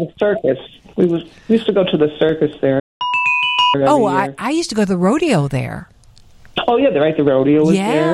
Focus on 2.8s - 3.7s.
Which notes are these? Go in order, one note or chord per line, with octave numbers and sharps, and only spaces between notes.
B5
E7
D#7
F#7
B5